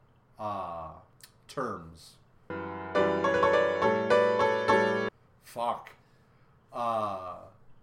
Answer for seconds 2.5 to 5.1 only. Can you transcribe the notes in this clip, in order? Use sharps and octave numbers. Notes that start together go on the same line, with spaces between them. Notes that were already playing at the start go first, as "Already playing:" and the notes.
Already playing: F#2 E3 G3 B4
F#2 E3 G3 B4 D5
C#5
B4
A4 C#5
B4 D5
A2 G3 A4 C#5
B4 D5
A4 C#5
A2 G3 A4 C#5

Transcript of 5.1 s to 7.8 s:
Fuck. Uh